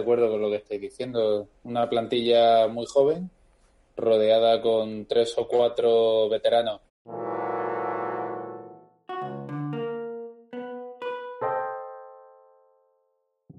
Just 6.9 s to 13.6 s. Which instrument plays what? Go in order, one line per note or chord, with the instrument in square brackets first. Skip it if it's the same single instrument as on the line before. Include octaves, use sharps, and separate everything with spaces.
[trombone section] G#1 A#2 E3 F#3 F#4 A4
[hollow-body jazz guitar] F#4
C#2
D3
A#3
B3
B4
[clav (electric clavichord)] A4 C5 D#5 G5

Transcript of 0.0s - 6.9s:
acuerdo con lo que estáis diciendo. Una plantilla muy joven, rodeada con tres o cuatro veteranos